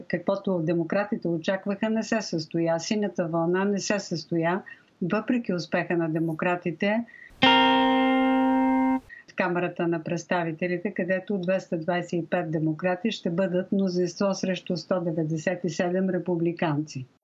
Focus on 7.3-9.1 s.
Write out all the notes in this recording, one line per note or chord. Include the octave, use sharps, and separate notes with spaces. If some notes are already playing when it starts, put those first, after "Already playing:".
C4 A#4